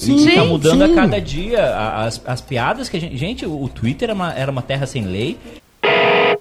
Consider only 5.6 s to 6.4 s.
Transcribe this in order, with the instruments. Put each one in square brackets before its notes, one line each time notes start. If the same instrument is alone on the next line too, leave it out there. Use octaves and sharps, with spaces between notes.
[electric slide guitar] G#4 A#4 B4 E5 F5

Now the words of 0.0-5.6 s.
Sim, e tá mudando sim. a cada dia. As, as piadas que a gente. Gente, o Twitter era uma, era uma terra sem lei.